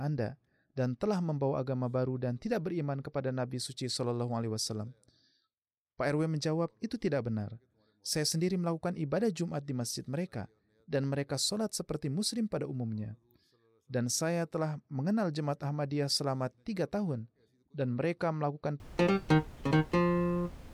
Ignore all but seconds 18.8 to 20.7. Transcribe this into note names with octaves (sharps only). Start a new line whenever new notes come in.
F3
G3
D#3
C#3
D#3
F3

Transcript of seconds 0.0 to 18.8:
Anda dan telah membawa agama baru dan tidak beriman kepada Nabi suci Shallallahu Alaihi Wasallam. Pak RW menjawab, itu tidak benar. Saya sendiri melakukan ibadah Jumat di masjid mereka, dan mereka sholat seperti muslim pada umumnya. Dan saya telah mengenal jemaat Ahmadiyah selama tiga tahun, dan mereka melakukan